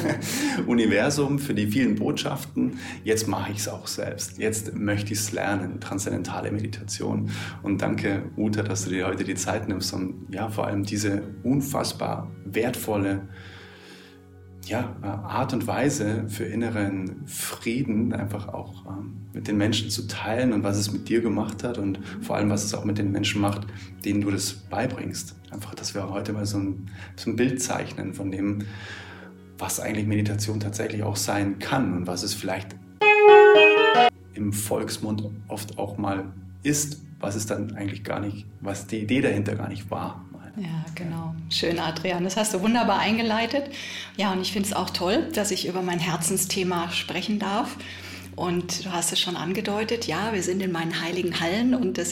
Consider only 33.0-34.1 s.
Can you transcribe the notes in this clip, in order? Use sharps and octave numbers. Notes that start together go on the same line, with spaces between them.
G#4
F#4
D#4
A4
A#3